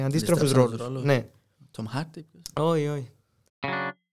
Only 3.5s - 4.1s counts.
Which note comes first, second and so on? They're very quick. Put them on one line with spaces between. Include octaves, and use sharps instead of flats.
C#3 F#3 D4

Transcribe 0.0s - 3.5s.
Αντίστροφους ρόλους. ρόλους. Ναι. Tom Hardy. ποιος; Όχι, όχι.